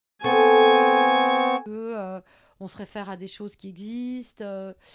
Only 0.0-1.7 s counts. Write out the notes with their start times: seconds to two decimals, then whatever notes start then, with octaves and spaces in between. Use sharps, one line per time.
0.24 B3 C4 A4 G#5 C#6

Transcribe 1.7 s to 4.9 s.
euh, on se réfère à des choses qui existent, euh,